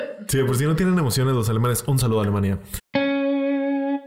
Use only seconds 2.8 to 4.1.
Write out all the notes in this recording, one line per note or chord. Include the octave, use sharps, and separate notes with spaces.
C#4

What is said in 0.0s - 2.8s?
Si de por sí no tienen emociones los alemanes, un saludo a Alemania.